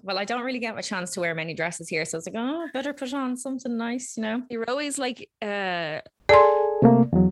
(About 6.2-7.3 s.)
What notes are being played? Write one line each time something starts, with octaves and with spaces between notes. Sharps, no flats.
G#4 A4 D5 G#5 C6
C3 A3 A#3
E2 F#3